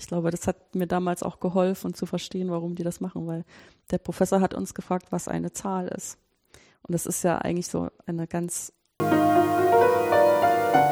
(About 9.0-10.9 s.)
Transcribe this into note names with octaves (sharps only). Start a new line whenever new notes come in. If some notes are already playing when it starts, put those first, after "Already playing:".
Already playing: G#2 D#3 F4
D#4
F4
F#4
A#4
B4
D5
F5
D3 F#5